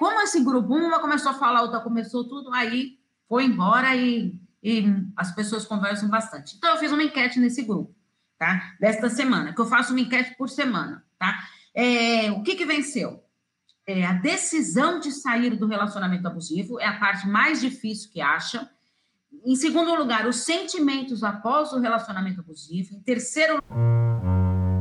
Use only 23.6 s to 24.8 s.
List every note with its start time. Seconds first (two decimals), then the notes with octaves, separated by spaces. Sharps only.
23.72 A#2
24.22 F#2